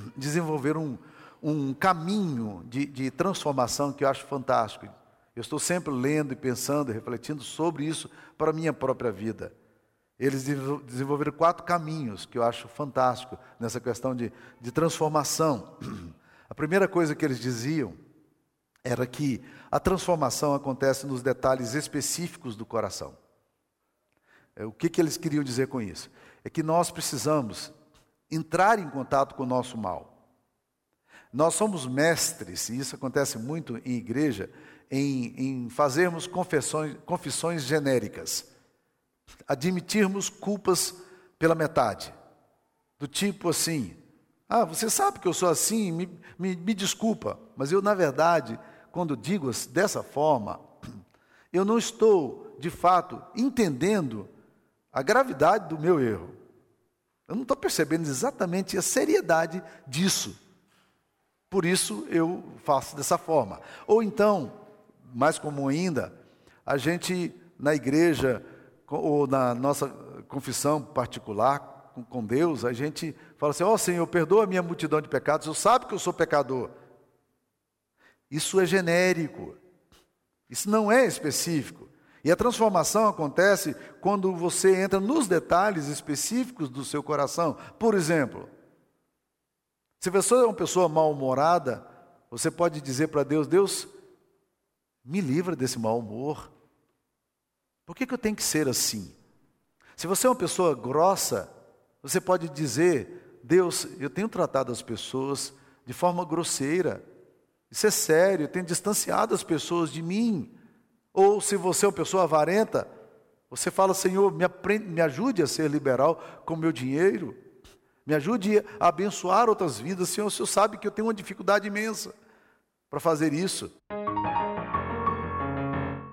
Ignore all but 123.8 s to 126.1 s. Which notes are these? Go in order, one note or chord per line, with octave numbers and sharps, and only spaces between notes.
G#3
G#2 C#6
A#5
A#1 G#5
G#3 A#5
A#1
F1 C#6
A#3
F1 C#6
F1
C#3
C#3
F1